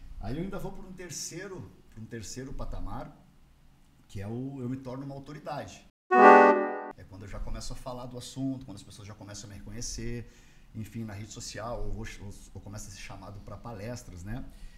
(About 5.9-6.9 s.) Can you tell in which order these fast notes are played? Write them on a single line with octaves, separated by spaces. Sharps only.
F#4 B3 G#3 G4 D4